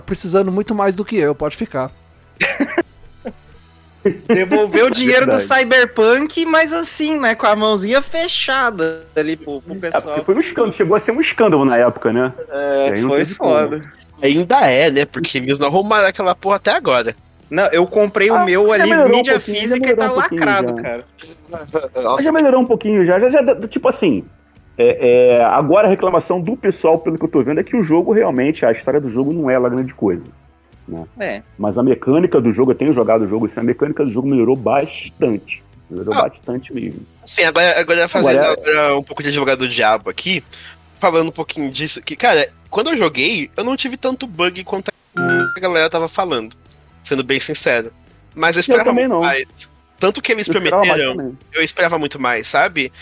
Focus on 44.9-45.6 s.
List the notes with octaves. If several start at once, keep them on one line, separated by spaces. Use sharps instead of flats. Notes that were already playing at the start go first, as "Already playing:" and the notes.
C3 F3 G#3 C4 F4 F6
F#6
F6